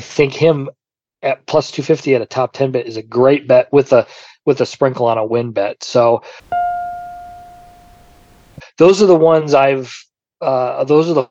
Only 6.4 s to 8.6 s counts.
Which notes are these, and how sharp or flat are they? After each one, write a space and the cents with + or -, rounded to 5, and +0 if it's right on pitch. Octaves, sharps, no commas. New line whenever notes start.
F5 +20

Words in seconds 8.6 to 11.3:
those are the ones I've uh, those are the